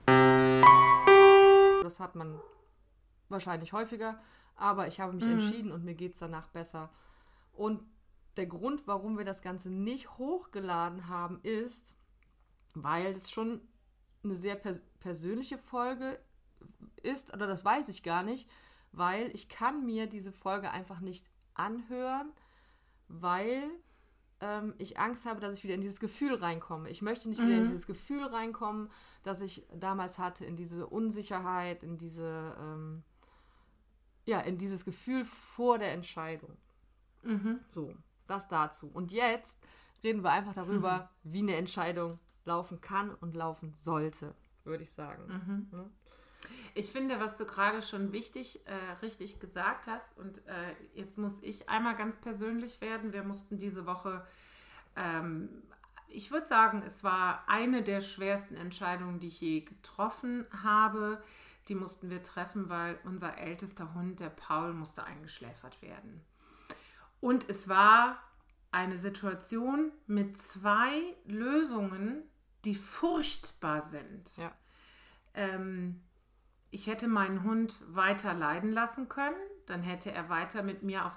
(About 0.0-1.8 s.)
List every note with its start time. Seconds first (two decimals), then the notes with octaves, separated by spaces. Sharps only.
0.08 C3
0.63 B5 C#6
1.07 G4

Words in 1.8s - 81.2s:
das hat man wahrscheinlich häufiger. Aber ich habe mich mhm. entschieden und mir geht es danach besser. Und der Grund, warum wir das Ganze nicht hochgeladen haben, ist, weil es schon eine sehr pers persönliche Folge ist, oder das weiß ich gar nicht, weil ich kann mir diese Folge einfach nicht anhören, weil ähm, ich Angst habe, dass ich wieder in dieses Gefühl reinkomme. Ich möchte nicht mhm. wieder in mhm. dieses Gefühl reinkommen, das ich damals hatte, in diese Unsicherheit, in diese, ähm, ja, in dieses Gefühl vor der Entscheidung. Mhm. So, das dazu. Und jetzt reden wir einfach darüber, mhm. wie eine Entscheidung laufen kann und laufen sollte, würde ich sagen. Mhm. Ich finde, was du gerade schon wichtig, äh, richtig gesagt hast, und äh, jetzt muss ich einmal ganz persönlich werden. Wir mussten diese Woche, ähm, ich würde sagen, es war eine der schwersten Entscheidungen, die ich je getroffen habe. Die mussten wir treffen, weil unser ältester Hund, der Paul, musste eingeschläfert werden. Und es war eine Situation mit zwei Lösungen, die furchtbar sind. Ja. Ähm, ich hätte meinen Hund weiter leiden lassen können, dann hätte er weiter mit mir auf